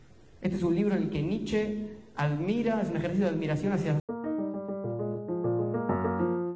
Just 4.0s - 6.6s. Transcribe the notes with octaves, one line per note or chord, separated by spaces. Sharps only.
A#3
D#4
G3
G3
G3
A#2
G#3
G#3
F3
A#2
G#3
A#3
F#2
A#3
F3